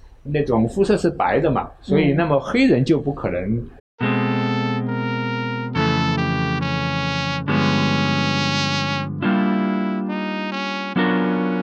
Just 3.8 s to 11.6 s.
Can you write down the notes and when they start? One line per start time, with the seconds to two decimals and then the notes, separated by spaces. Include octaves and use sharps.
4.00 B2 G#3 C4 A4
4.88 A#4
5.75 F2 C#3 E3 A3 A4
6.17 G4
6.61 C#4
7.48 G2 D3 F3 G#3 B3 C#4
9.21 G3 A#3 D4 E4 F4
10.08 D#4
10.52 C#4
10.95 F#3 B3 C#4 D4 F4 A#4